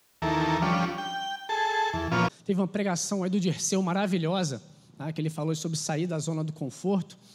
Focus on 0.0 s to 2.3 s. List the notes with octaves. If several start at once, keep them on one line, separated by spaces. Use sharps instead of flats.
D#2 E3 A4 A#4
F3 G3 C#4 D4
G5
G#4 A4 A5
E2
A#2 F3 B3 C#4 F4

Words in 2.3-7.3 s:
teve uma pregação aí do Dirceu maravilhosa, né, que ele falou sobre sair da zona do conforto.